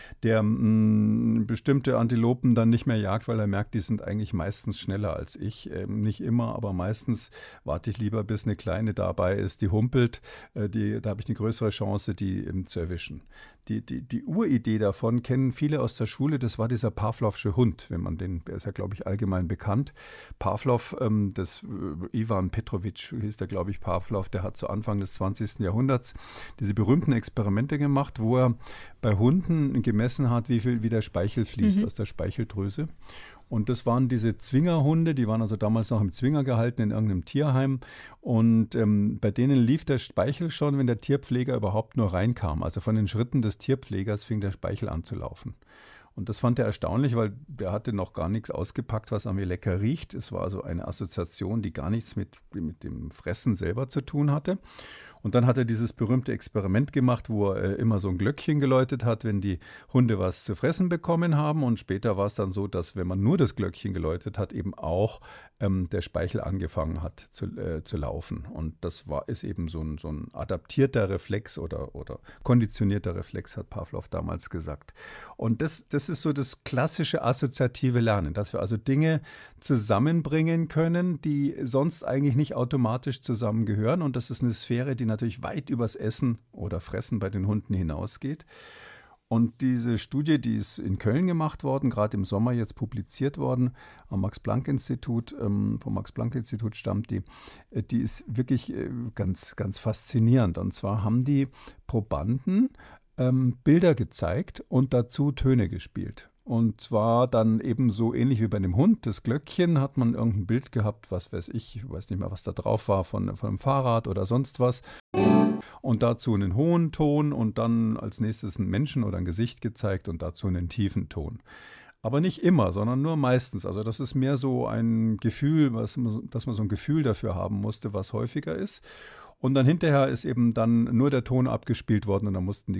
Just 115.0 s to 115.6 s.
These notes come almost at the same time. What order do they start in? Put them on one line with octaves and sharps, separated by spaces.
F#4 G3 D4 A3 C3